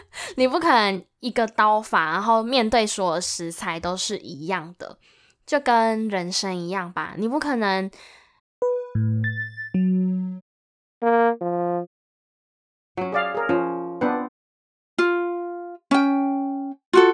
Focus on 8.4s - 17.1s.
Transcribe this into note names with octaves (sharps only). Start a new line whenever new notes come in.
B4
A2
A6
F#3
A#3
F3
F#3 C#4
G#4 D5 F5
G#4 A#4
F3 C#4
B3 C4 D4 B4 F#5
F4
C#4 G5
F4 F#4 A4